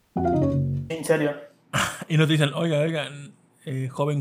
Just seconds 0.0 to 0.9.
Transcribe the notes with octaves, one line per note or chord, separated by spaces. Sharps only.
F2 F#4 F#5
F4 F5
F#1 D#4 D#5
C#4 C#5
F#1